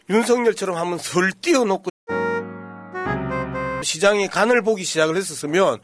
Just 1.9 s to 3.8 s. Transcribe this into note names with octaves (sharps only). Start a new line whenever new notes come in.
G#2 F#3 A#3 C#4 A#4
F#4
C#2 C3 F#3 G#4
C5
C5